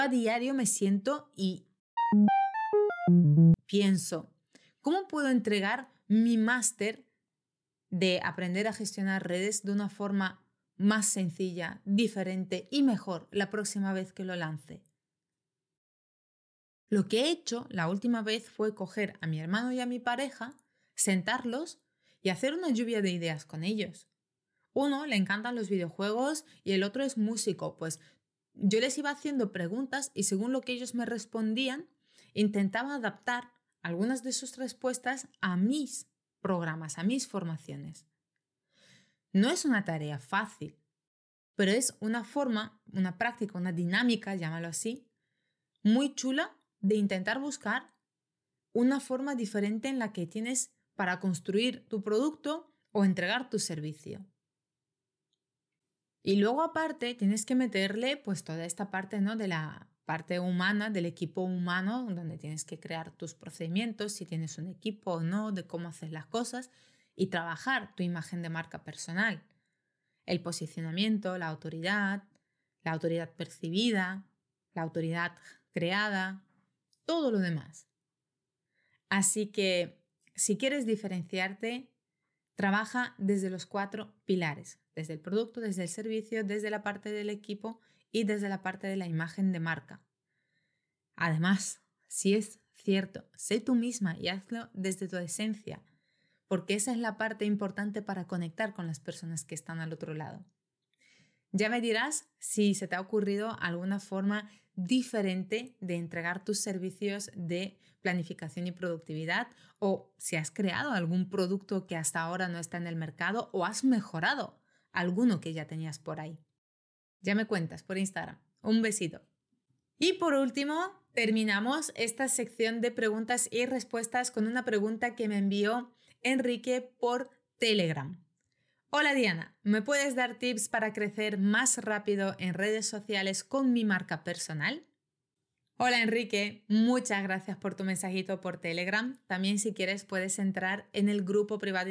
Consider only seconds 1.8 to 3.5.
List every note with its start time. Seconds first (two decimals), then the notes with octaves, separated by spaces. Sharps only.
1.97 A#5
2.12 G#3
2.28 G5
2.54 A5
2.73 G#4
2.90 F5
3.08 F3
3.24 D3
3.37 E3